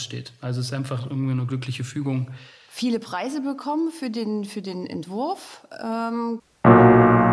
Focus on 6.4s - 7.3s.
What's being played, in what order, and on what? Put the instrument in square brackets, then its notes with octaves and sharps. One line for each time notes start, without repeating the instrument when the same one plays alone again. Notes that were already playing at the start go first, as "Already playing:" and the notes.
[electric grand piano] B1 A#2 F#3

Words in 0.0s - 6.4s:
steht. Also es ist einfach irgendwie eine glückliche Fügung viele Preise bekommen für den, für den Entwurf. Ähm,